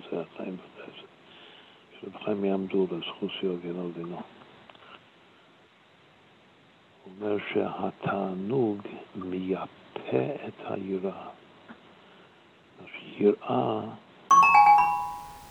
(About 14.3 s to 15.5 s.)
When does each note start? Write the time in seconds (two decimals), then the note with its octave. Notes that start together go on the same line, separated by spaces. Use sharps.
14.31 C#6
14.43 A#5
14.54 G#5
14.66 G#5
14.78 B5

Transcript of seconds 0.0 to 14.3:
הזה, החיים בחסד. שרב חיים יעמדו לזכות שיוגן על דינו. אומר שהתענוג מייפה את היראה. יראה